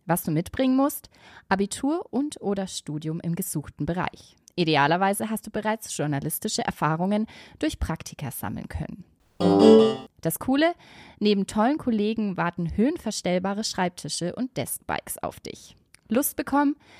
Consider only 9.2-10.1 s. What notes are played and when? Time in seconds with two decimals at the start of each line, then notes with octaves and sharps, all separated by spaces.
9.40 G2 F3
9.60 A3 C#4 E4
9.79 C3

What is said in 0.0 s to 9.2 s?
Was du mitbringen musst? Abitur und oder Studium im gesuchten Bereich. Idealerweise hast du bereits journalistische Erfahrungen durch Praktika sammeln können.